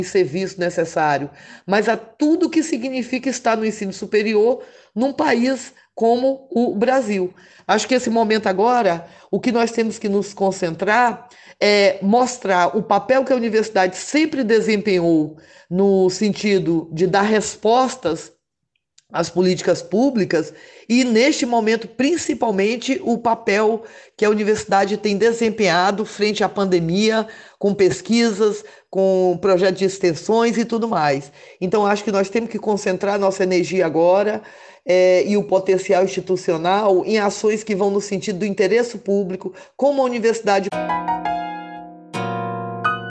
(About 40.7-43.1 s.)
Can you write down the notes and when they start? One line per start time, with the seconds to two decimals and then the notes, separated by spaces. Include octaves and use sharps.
40.72 F3 B3 D#4 D#5 F#5
40.89 G#5 B5
41.08 F#5 A#5
41.25 F5 G#5
42.14 A#2 F#3 B3 F4
42.84 D#6 F#6